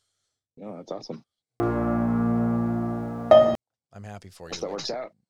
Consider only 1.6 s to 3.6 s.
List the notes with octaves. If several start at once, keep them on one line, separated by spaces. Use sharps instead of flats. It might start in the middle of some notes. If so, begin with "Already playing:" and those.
Already playing: A#1 A#2
D#5